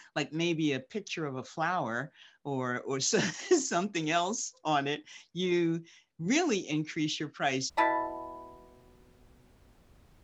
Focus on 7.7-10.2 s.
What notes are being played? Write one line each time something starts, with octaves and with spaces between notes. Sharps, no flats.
B2 E4 A5 B5